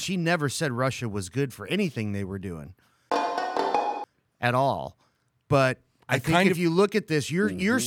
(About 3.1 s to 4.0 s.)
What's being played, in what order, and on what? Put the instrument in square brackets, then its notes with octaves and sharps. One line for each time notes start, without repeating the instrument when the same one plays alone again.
[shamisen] F3 E4 F4
F#4
G3 A4
G#5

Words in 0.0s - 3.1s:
She never said Russia was good for anything they were doing